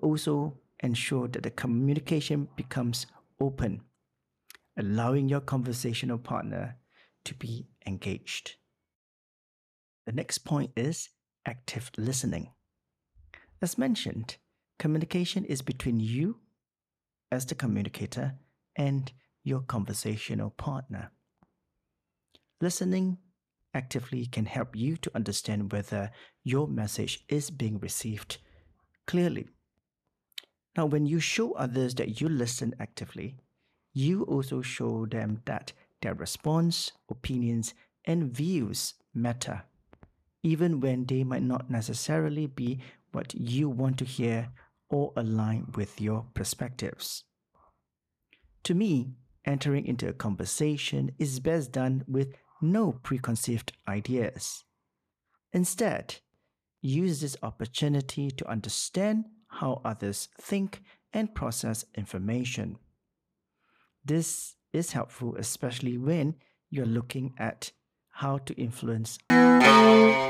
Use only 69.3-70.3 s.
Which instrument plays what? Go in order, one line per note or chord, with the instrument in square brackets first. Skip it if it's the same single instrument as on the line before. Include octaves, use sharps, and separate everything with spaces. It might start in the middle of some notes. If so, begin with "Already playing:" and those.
Already playing: [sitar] E3 [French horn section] B3
[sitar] B2
[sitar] C3 [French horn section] A3